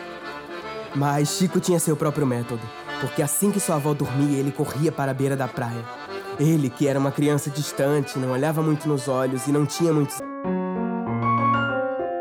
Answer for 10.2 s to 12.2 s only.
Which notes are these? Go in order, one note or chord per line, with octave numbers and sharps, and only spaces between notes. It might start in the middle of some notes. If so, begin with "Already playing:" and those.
Already playing: C#4
F#3
A#3
A#2
C#6
C#4 C#6
F6
C4
F4